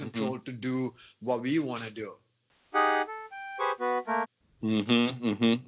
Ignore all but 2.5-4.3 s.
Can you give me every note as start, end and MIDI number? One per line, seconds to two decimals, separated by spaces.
2.74 3.02 63
2.74 3.02 67
2.74 3.02 68
2.74 3.02 78
3.07 3.26 69
3.32 3.58 79
3.59 3.72 67
3.59 3.72 68
3.59 3.72 71
3.59 3.72 72
3.59 3.72 85
3.80 3.98 59
3.80 3.98 66
3.80 3.98 71
4.07 4.23 57
4.07 4.23 58
4.07 4.23 70